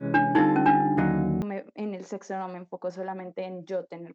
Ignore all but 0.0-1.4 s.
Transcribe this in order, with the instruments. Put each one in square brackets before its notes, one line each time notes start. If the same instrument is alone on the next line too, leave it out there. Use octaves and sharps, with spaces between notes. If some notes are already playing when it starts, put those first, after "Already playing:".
Already playing: [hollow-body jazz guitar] C3 E3 G#3 C#4
[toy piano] D4
[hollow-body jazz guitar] D3 G3 C4 F4 A4 [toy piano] D#4
[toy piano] C#4
D4
[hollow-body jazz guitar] D#2 D3 F#3 A#3 D#4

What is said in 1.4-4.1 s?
me, en el sexo no me enfoco solamente en yo tener